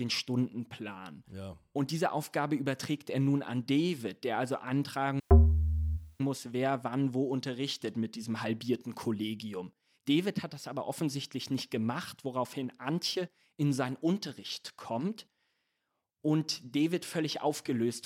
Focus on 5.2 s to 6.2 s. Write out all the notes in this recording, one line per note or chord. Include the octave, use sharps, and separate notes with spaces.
D#2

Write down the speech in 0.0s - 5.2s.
den Stundenplan. Ja. Und diese Aufgabe überträgt er nun an David, der also antragen